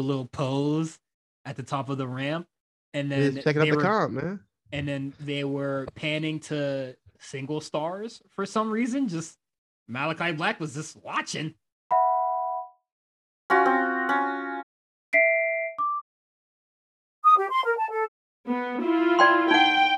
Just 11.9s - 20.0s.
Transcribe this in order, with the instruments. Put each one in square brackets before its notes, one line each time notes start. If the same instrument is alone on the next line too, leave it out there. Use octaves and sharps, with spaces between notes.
[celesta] E5 F#5 B5
[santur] C#4 F4 F#4
C4
C#4
[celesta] E5 B6 C7 D7
D6
[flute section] D#6
G4
C6
A#4
A5
A4
[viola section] B3
E4 F4
[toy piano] D5 G5 C6
[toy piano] D#4 F#5 [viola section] G5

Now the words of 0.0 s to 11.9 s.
little pose at the top of the ramp, and then checking out the were- comp, man. And then they were panning to single stars for some reason. Just Malachi Black was just watching.